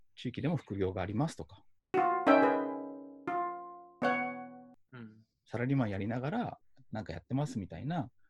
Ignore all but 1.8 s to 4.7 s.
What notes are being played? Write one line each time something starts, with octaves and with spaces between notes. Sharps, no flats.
F4 F#4
C#4 D#4 A#4 E5 G5
G#4 B4
F4
B3 C#5 F#5